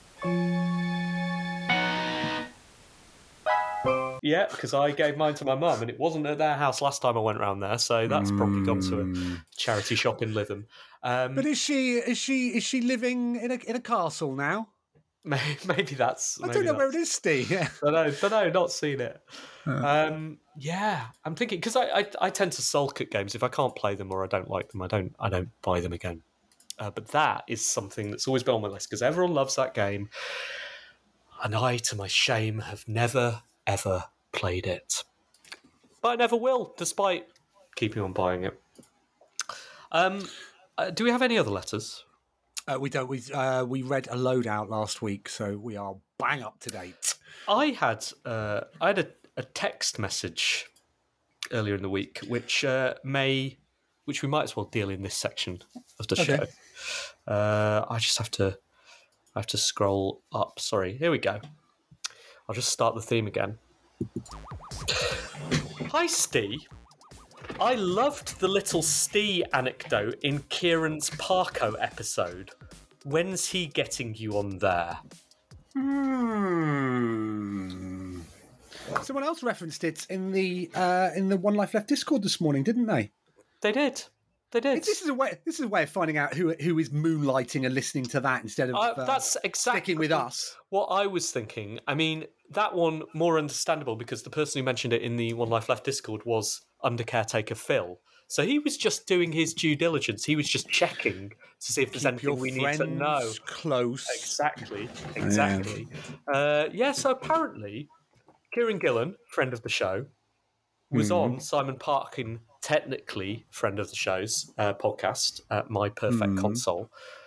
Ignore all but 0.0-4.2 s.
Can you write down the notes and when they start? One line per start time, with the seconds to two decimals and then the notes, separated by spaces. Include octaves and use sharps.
0.22 F3 C#5 G#5 C#6 A6 C#7
1.70 B3 D#4 F#5
3.46 D#5 F#5 G#5 B5 E6
3.84 C3 C5 D6